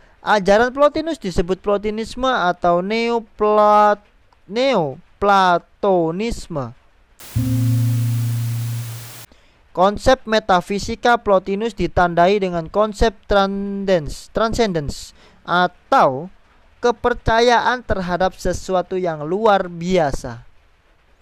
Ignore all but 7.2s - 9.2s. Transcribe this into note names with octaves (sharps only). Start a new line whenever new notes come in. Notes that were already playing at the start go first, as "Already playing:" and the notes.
A#2 C4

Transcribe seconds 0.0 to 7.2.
Ajaran Plotinus disebut Plotinisme atau Neoplat Neoplatonisme.